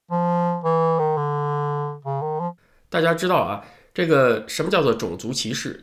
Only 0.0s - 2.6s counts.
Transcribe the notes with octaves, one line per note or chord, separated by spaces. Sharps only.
F3
E3
D#3
D3
C#3
D#3
F3